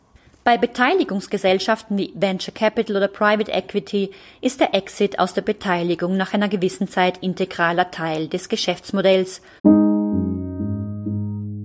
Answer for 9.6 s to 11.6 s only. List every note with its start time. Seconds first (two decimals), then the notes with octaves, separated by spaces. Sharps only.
9.64 G#3 D#4
10.12 F#2
10.59 G#2
11.06 G#2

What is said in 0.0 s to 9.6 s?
Bei Beteiligungsgesellschaften wie Venture Capital oder Private Equity ist der Exit aus der Beteiligung nach einer gewissen Zeit integraler Teil des Geschäftsmodells